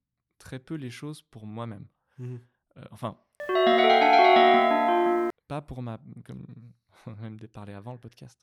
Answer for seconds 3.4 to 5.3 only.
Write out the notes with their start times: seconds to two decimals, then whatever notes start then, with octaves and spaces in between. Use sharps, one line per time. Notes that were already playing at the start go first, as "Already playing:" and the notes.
Already playing: D5
3.49 F#4
3.55 E5
3.66 A#3 D#5 F5
3.78 E5 F#5
3.84 A4
3.90 F5 G5
4.01 D4 F#5 G#5
4.13 F5 G5
4.19 F#4
4.24 E5 F#5
4.36 A#3 D#5 F5
4.54 A#3
4.71 D4
4.88 F4
5.06 A#3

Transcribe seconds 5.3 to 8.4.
pas pour ma. Comme on a même parlé avant le podcast.